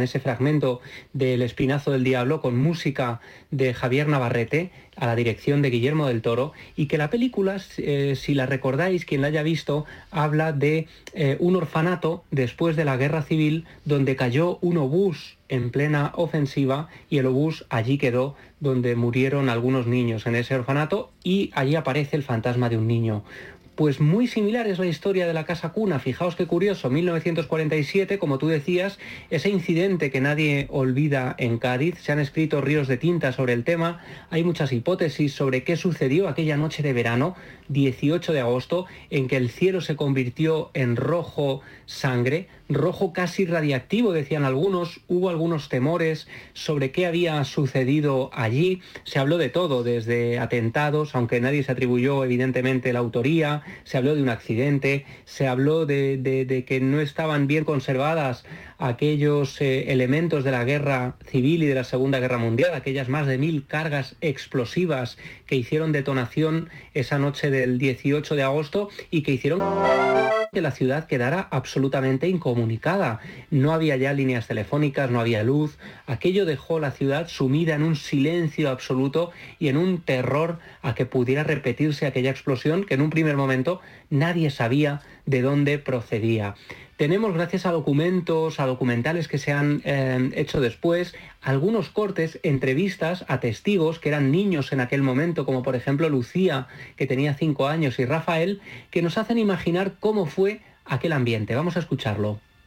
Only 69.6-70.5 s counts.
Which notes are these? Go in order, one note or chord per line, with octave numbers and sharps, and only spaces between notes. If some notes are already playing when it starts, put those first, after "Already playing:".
Already playing: F2 G3
C3 E5
F5
A3 G5
E5